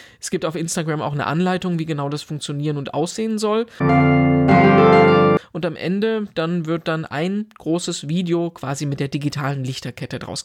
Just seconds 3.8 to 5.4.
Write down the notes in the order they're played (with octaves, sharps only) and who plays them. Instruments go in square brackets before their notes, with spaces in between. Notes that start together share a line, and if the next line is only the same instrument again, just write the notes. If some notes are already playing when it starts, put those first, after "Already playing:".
Already playing: [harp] F2 D3 F3 D5
F5
G2 F3 F5
F4
G4
A4
F5
D5